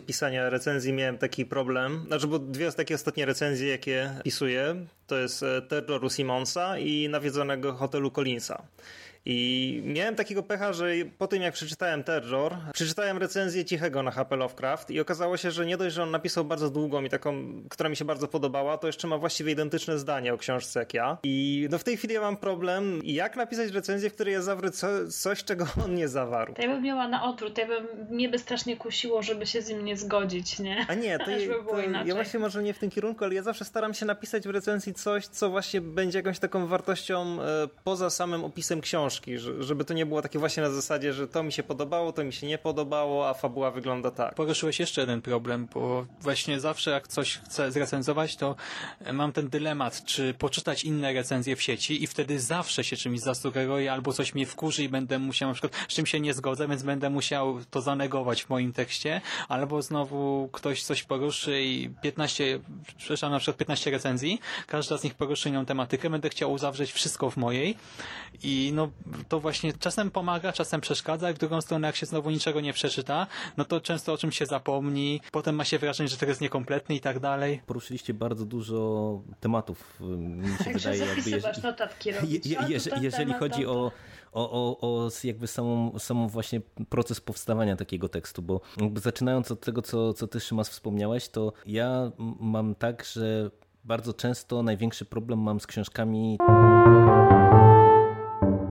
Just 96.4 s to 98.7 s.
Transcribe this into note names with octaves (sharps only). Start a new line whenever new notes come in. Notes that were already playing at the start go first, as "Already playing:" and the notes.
Already playing: F4
A2
A2
A#2
A2 G4
G2
A2 A4
G2